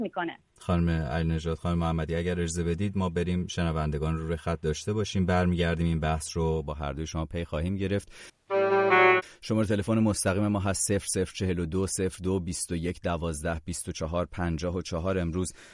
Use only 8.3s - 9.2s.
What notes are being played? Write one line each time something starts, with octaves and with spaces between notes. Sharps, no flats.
A2 G3
G3
F#3